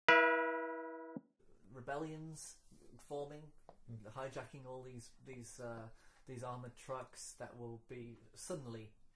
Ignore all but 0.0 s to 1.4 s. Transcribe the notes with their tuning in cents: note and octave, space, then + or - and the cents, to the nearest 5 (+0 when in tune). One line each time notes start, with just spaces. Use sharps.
E4 -15 B4 -35 E5 +35